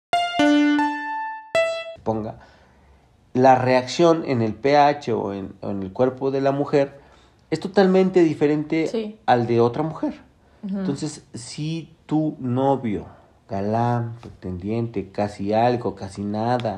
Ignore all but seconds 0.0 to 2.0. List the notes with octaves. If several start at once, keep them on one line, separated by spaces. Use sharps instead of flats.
F5
D4
A5
E5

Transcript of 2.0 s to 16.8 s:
ponga, la reacción en el pH o en, o en el cuerpo de la mujer es totalmente diferente Sí. al de otra mujer. Entonces, si tu novio, galán, pretendiente, casi algo, casi nada,